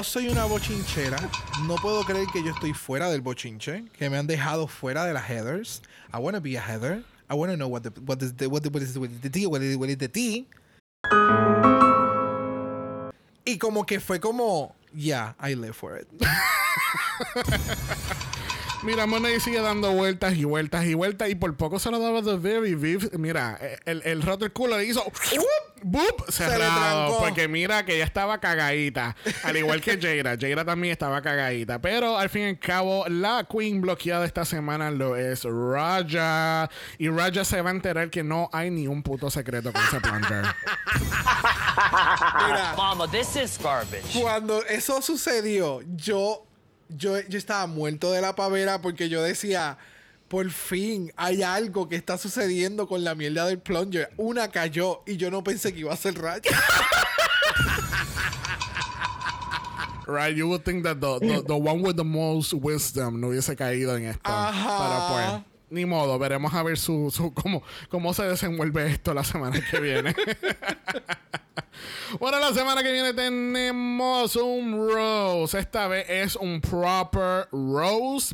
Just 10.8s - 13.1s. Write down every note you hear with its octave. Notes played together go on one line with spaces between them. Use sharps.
G#6
G#3 D#6 F#6
A2
G#3
C4 C#6 E6
C4 C#6 E6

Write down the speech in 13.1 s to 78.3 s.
Y como que fue como, yeah, I live for it. Mira, Monet sigue dando vueltas y vueltas y vueltas y por poco se lo daba The Very Viv. Mira, eh, el, el roto el culo le hizo. ¡Bup! le cerrado. trancó. porque mira que ella estaba cagadita. Al igual que Jaira. Jaira también estaba cagadita. Pero al fin y al cabo, la queen bloqueada esta semana lo es Raja. Y Raja se va a enterar que no hay ni un puto secreto con ese plunger. Mira, Mama, this is garbage. cuando eso sucedió, yo, yo, yo estaba muerto de la pavera porque yo decía, por fin hay algo que está sucediendo con la mierda del plunger. Una cayó y yo no pensé que iba a ser Raja. Right, you would think that the, the, the one with the most wisdom no hubiese caído en esto. Ajá. Pero pues, ni modo, veremos a ver su, su cómo, cómo se desenvuelve esto la semana que viene. bueno, la semana que viene tenemos un roast. Esta vez es un proper roast.